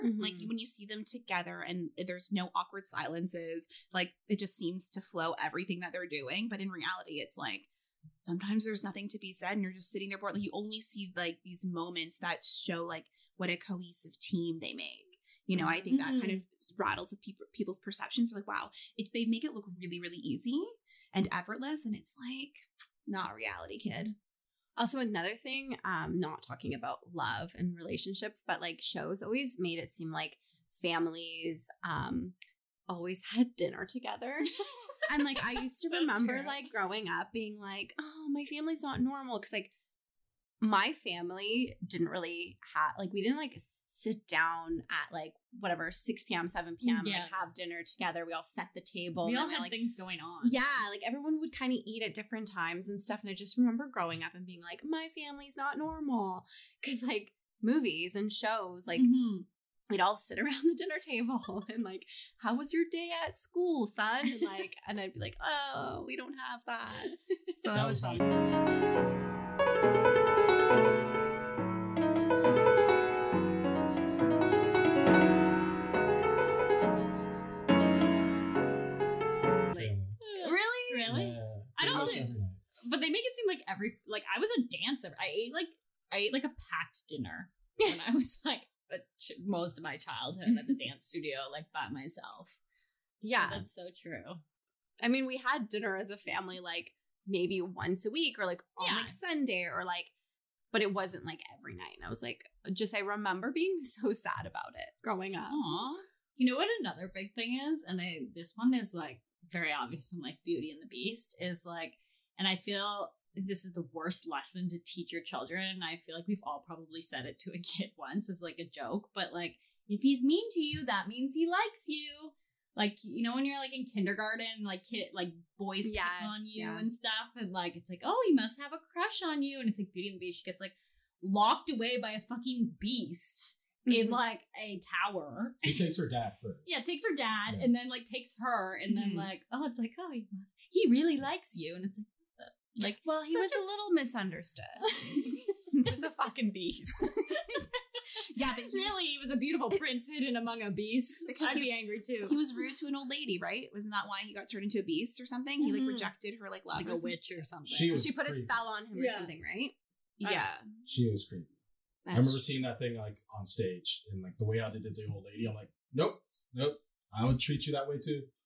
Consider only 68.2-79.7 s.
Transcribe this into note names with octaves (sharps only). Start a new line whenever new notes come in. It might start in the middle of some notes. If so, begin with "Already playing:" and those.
Already playing: F#2 C#3 G#3 C#4
D#4
D#4
F#4
G#4
E2 B2 F#3 B4
C#5
B4
A4
B2 G#3 B3 G#4
A4
B4
A4
A4
G#4
F#4
A4
B2 A3 A4 B4
B4
A4
A2 F#3 A3
E4
D#4
E4
B4
B2 G#3 B3 B4
A4
B4
G#4
F#4
F#2 E3 B3
C#4
D#4
E4
A2 E3 B3 E4
D#4
F#4
G#4
G#4
F#4
E4
C#4
E2 D#3 F#3 B3 E4
F#4
E4
E2 C#3 G#3 B3 F#4
G#4
A4
B4
A4
B4
G#4
E2 C#3 F#3 A3 D#4
F#2 E3 A3 C#4
D#4
E4
C#3 G#3 B3 F#4
G#4
A4
E2 C#3 F#3 A4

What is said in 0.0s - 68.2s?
Mhm. Like when you see them together and there's no awkward silences, like it just seems to flow everything that they're doing. But in reality, it's like sometimes there's nothing to be said and you're just sitting there bored. Like you only see like these moments that show like what a cohesive team they make. You know, I think that kind of rattles of people people's perceptions. Like, wow, it, they make it look really, really easy and effortless, and it's like not reality, kid. Also, another thing, um, not talking about love and relationships, but like shows always made it seem like families um always had dinner together. and like I used to So remember true. like growing up being like, oh, my family's not normal. Cause like my family didn't really have like we didn't like sit down at like whatever 6 p.m 7 p.m Yeah. like have dinner together we all set the table we all had like things going on yeah, like everyone would kind of eat at different times and stuff. And I just remember growing up and being like, my family's not normal. Cause like movies and shows, like Mhm. We'd all sit around the dinner table and like, how was your day at school, son? And like, and I'd be like, oh, we don't have that. So that, That was was fun.